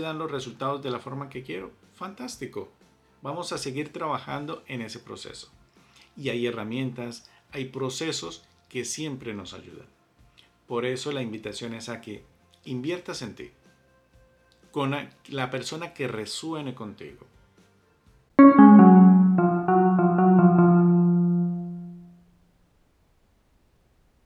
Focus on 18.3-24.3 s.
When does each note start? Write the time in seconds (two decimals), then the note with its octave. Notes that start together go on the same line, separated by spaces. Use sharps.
18.39 C#4
18.59 G#3
18.79 F#3
19.38 F3
19.68 F#3
19.99 F3
20.18 F#3
20.39 F3
20.58 F3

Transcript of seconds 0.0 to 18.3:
dan los resultados de la forma que quiero? Fantástico. Vamos a seguir trabajando en ese proceso. Y hay herramientas, hay procesos que siempre nos ayudan. Por eso la invitación es a que inviertas en ti, con la persona que resuene contigo.